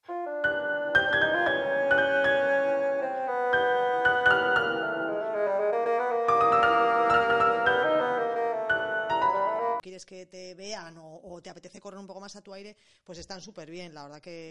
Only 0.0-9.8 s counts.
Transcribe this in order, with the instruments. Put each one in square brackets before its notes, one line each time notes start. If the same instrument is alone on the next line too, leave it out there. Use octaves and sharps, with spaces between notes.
[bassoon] F4
D4
[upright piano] F#6
[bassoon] C4 [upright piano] G6
[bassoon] D4
[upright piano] G#6
[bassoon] D#4 [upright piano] G6
[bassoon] F4
[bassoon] C#4 [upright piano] G#6
[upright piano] F#6
G6
G#6
[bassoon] C4
B3
[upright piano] G6
F#6
F#6
F6
[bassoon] A#3 [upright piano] F6
[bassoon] A3
G#3
A3
G#3
G3
G#3
A#3
A#3
B3
A#3
[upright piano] D6
D#6
E6
F6
E6
F6
F6
E6
[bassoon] B3 [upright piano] G6
[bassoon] D#4
B3
A#3
A#3
A3
[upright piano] F#6
A#5
[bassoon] F#3 [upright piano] B5
[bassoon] G3
A3
A#3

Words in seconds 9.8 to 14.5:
quieres que te vean o, o te apetece correr un poco más a tu aire, pues están súper bien, la verdad que...